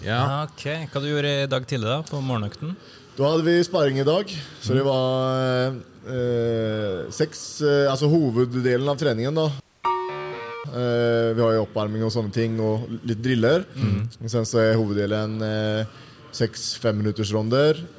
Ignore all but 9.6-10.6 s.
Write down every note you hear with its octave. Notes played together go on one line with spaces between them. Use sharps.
F#4 A#5 D6
D5
A#4